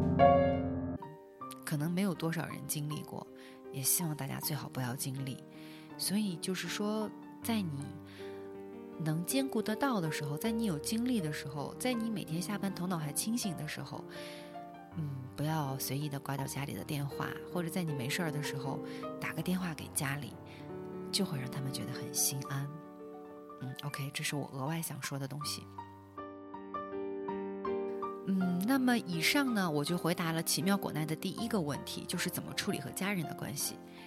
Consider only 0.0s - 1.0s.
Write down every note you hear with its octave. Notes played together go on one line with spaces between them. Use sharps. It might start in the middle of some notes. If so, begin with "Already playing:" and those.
Already playing: G1 F2 C3
C#5 F5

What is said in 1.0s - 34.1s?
可能没有多少人经历过，也希望大家最好不要经历。所以就是说，在你能兼顾得到的时候，在你有精力的时候，在你每天下班头脑还清醒的时候，嗯，不要随意的挂掉家里的电话，或者在你没事儿的时候打个电话给家里，就会让他们觉得很心安。嗯，OK，这是我额外想说的东西。嗯，那么以上呢，我就回答了奇妙果奈的第一个问题，就是怎么处理和家人的关系。